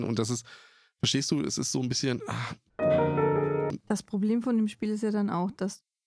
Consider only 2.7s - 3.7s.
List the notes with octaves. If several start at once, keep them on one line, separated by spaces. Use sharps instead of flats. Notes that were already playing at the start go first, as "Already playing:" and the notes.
F2 D3 F#3 A#3 D#5
A#4
A4
G#4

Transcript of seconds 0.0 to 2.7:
Und das ist, verstehst du, es ist so ein bisschen, ah,